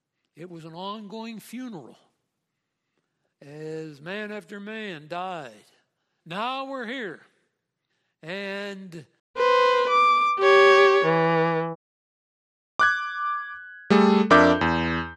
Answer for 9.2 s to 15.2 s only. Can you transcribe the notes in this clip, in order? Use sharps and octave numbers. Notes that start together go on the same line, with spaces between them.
B4 C5
D6
G4 C#5
E3
D6 F#6 G#6
G3 A3 G#4 A4
F2 D4 A#4 E5 D6 G6
E2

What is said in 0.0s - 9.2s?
It was an ongoing funeral as man after man died. Now we're here. And